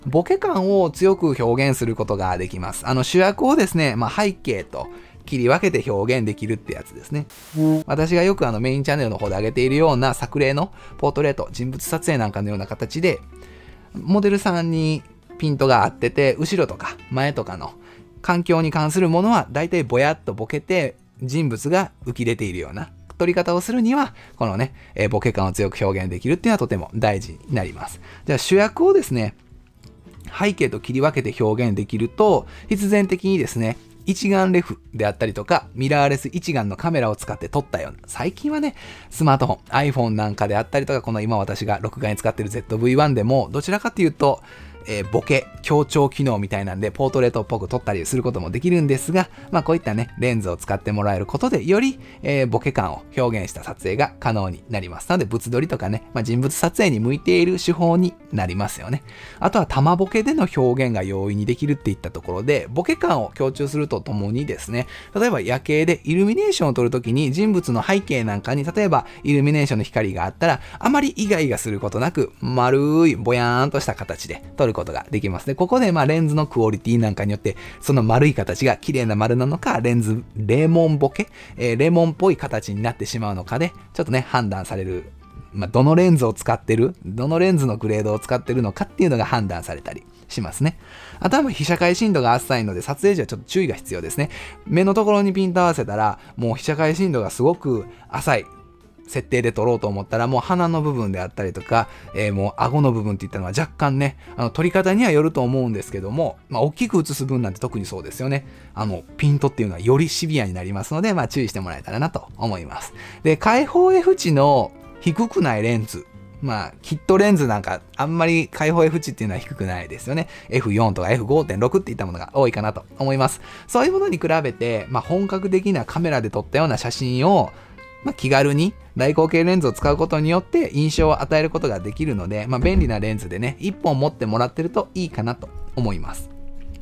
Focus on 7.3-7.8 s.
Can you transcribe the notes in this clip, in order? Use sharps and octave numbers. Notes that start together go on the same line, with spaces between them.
D#3